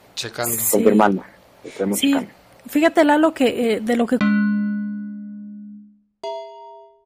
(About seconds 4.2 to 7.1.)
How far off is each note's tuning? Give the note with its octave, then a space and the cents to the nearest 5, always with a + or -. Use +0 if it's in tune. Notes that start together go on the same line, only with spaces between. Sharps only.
G#3 +0 C#4 +20 D#5 -45
G#4 -45 E5 +10 A#5 +0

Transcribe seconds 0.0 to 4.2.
checando. confirmando. Sí. Fíjate, Lalo, que eh, de lo que